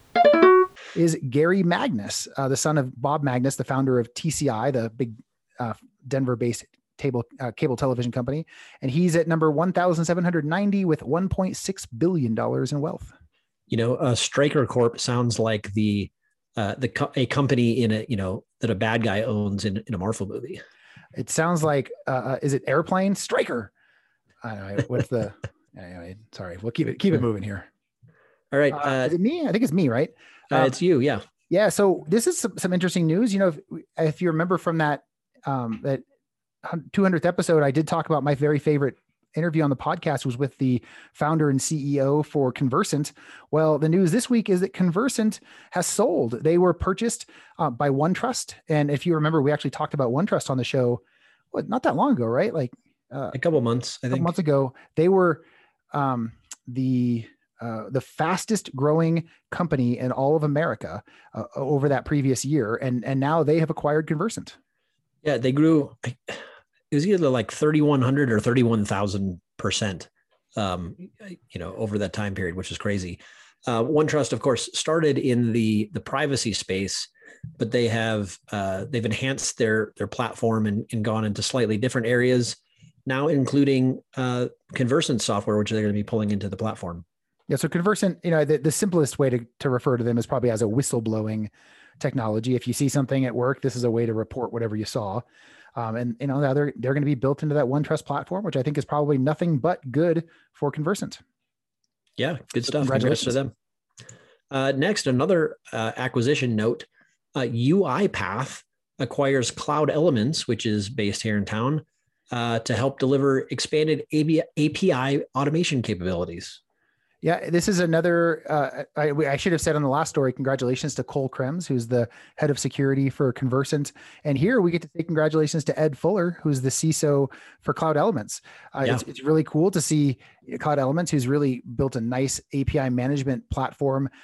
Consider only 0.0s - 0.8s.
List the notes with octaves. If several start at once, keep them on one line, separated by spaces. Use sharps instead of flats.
F5
D5
E4
F#4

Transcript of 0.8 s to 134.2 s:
is Gary Magness, uh, the son of Bob Magness, the founder of TCI, the big uh, Denver-based table uh, cable television company, and he's at number 1,790 with 1.6 billion dollars in wealth. You know, uh, Stryker Corp sounds like the uh, the co- a company in a you know that a bad guy owns in, in a Marvel movie. It sounds like uh, uh is it airplane Stryker? I don't know what's the. anyway, sorry, we'll keep it keep it moving here. All right. Uh, is it me? I think it's me, right? Uh, um, it's you. Yeah. Yeah. So this is some, some interesting news. You know, if, if, you remember from that um, that 200th episode, I did talk about my very favorite interview on the podcast was with the founder and CEO for Convercent. Well, the news this week is that Convercent has sold. They were purchased uh, by OneTrust, and if you remember, we actually talked about OneTrust on the show, what not that long ago, right? Like uh, a couple months, I think. months ago, they were um, the uh, the fastest growing company in all of America uh, over that previous year, and and now they have acquired Convercent. Yeah, they grew. It was either like thirty one hundred or thirty one thousand percent. Um, you know, over that time period, which is crazy. Uh, OneTrust, of course, started in the the privacy space, but they have uh, they've enhanced their their platform and, and gone into slightly different areas now, including uh, Convercent software, which they're going to be pulling into the platform. Yeah. So Convercent, you know, the, the simplest way to, to refer to them is probably as a whistleblowing technology. If you see something at work, this is a way to report whatever you saw. Um, and you know they're they're going to be built into that OneTrust platform, which I think is probably nothing but good for Convercent. Yeah, good stuff. Congratulations to them. Uh, next, another uh, acquisition note: uh, UiPath acquires Cloud Elements, which is based here in town, uh, to help deliver expanded API automation capabilities. Yeah, this is another. Uh, I, I, should have said on the last story. Congratulations to Cole Krems, who's the head of security for Convercent, and here we get to say congratulations to Ed Fuller, who's the CISO for Cloud Elements. Uh, yeah. it's, it's, really cool to see Cloud Elements, who's really built a nice API management platform,